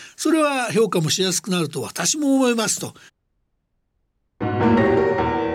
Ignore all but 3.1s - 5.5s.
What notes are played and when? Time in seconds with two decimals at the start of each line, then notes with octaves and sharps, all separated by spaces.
4.41 G#2 B2
4.60 G#1 E2 A2 A#3
4.77 B2 G4 C#5 A#6
4.97 A#4
5.18 E2